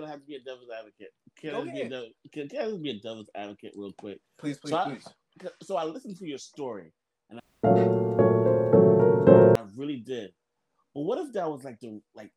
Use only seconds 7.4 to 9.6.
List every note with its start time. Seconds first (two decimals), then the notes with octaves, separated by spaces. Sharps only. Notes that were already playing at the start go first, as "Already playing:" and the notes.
7.63 A#2 F#3 A3 F5
8.19 A#2 F#3 A3 C#5
8.46 C5
8.73 A#2 F#3 A3 A4
8.99 A#4
9.27 A#2 F#3 A3 C5
9.36 A#4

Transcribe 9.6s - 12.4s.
I really did. But what if that was like the like